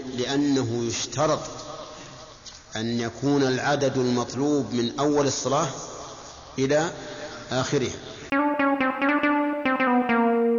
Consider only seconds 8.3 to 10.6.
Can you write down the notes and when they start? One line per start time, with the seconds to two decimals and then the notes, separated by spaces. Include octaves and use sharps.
8.32 C#4
8.39 D4
8.59 C#4
8.80 C4
9.02 C#4
9.09 D4
9.23 D4
9.65 C4
9.80 C4
9.87 B3
10.09 A#3